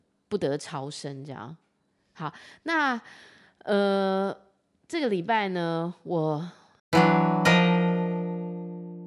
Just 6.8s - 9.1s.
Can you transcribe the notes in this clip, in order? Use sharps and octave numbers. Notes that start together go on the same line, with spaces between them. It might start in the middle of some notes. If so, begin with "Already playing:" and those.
E3 F#3 D4
F3 D4 A#4 D#5